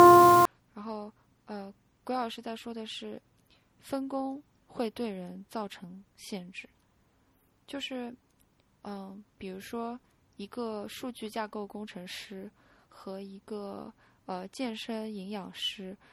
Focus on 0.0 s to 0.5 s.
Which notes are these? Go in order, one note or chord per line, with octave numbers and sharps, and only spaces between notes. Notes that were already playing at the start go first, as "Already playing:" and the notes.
Already playing: F4